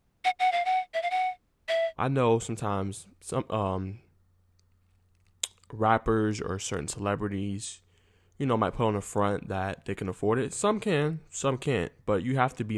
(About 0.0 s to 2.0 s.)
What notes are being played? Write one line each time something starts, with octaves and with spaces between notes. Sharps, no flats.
F#5
F#5
F5
F#5
E5
F5
F#5
E5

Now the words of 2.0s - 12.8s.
I know sometimes some um, rappers or certain celebrities, you know, might put on the front that they can afford it. Some can, some can't, but you have to be